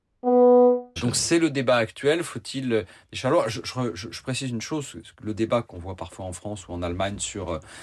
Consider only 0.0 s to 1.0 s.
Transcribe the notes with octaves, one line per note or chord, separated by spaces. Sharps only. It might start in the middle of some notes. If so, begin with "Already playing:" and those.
B3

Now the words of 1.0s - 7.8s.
Donc c'est le débat actuel. Faut-il des chars lourds je, je, précise une chose. Le débat qu'on voit parfois en France ou en Allemagne sur